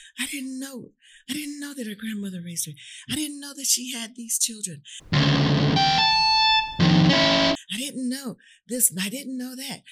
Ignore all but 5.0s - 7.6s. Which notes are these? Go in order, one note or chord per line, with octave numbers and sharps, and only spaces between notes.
D2 C#3
E2 G5
A5
F2 D#3
C#4 E4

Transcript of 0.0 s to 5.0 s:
I didn't know. I didn't know that her grandmother raised her. I didn't know that she had these children.